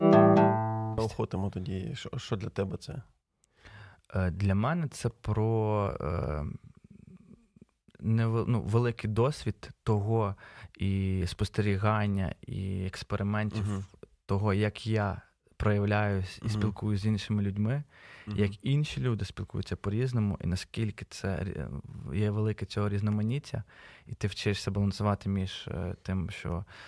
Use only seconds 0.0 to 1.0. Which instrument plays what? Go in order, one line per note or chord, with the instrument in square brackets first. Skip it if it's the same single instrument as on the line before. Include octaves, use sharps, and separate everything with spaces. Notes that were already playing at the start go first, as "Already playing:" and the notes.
Already playing: [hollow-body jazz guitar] E3 [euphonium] G3
[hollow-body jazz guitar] A2
A2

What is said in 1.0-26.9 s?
заохотимо тоді. Що, що для тебе це? Для мене це про ну, великий досвід того і спостерігання, і експериментів uh-huh того, як я проявляюсь і uh-huh. спілкуюся з іншими людьми, uh-huh. як інші люди спілкуються по-різному, і наскільки це є велике цього різноманіття, і ти вчишся балансувати між е, тим, що